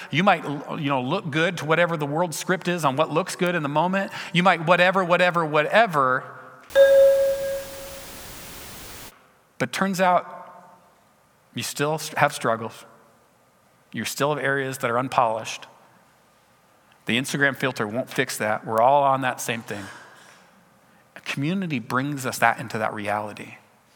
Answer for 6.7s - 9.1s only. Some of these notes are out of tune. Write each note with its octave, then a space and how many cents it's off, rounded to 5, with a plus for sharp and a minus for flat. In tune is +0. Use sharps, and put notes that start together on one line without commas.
C#5 -20